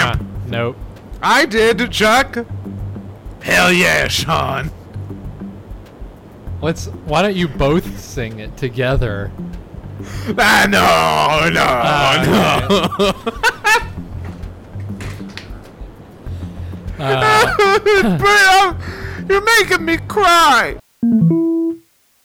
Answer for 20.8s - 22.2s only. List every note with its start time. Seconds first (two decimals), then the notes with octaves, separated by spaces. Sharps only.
21.03 A#3
21.12 A3
21.21 E3
21.31 E4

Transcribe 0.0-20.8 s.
camp? Nope. I did, Chuck. Hell yeah, Sean. Let's. Why don't you both sing it together? I know, no, Uh, no. Uh, You're making me cry.